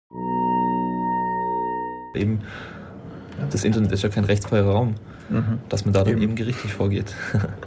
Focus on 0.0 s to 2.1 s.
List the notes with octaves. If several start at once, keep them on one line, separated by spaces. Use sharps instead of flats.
B1 A#5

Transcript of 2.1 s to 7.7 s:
eben das Internet ist ja kein rechtsfreier Raum, mhm. dass man da dann eben, eben gerichtlich vorgeht.